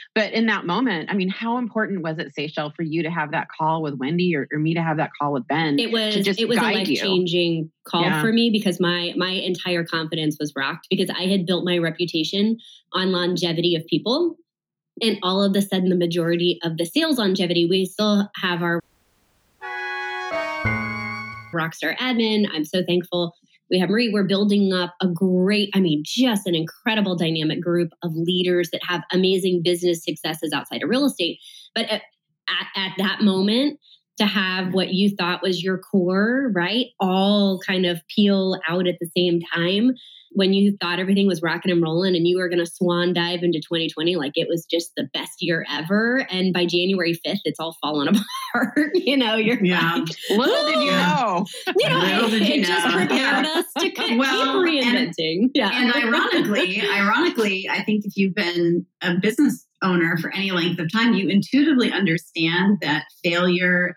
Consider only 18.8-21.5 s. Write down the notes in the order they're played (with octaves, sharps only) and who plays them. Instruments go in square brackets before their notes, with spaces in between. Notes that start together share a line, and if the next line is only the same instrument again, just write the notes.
[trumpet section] F#4 G#5 [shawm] B4
[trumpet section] D#4 [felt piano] E5 [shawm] C#6
[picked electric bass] A2 [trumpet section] G#3 [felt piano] F#6 C7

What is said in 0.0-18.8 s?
But in that moment, I mean, how important was it, Seychelle, for you to have that call with Wendy or, or me to have that call with Ben? It was, just it was a life changing call yeah. for me because my, my entire confidence was rocked because I had built my reputation on longevity of people. And all of a sudden, the majority of the sales longevity, we still have our